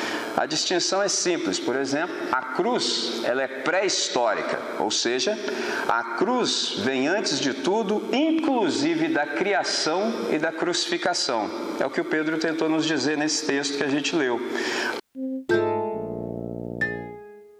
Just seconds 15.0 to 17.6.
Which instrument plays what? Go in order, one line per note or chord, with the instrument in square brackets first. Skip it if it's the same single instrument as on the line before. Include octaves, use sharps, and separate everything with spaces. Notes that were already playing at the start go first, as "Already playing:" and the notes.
[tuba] C4
[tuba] G#2 [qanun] G#3 A3 A4 [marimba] F4 G6
[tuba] A#1
[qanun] G#4 [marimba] A6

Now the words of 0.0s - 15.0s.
A distinção é simples. Por exemplo, a cruz ela é pré-histórica, ou seja, a cruz vem antes de tudo, inclusive da criação e da crucificação. É o que o Pedro tentou nos dizer nesse texto que a gente leu.